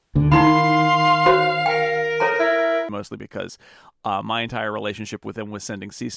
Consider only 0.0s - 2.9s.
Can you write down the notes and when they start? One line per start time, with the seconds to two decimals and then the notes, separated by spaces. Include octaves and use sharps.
0.15 D2 D3
0.32 D#3 D#4 E4 F5 B5 C6
1.26 F#4 C5 C#5
1.66 A#4 G5
2.20 A4 C#5 A#5
2.40 E4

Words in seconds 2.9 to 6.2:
mostly because uh, my entire relationship with them was sending cease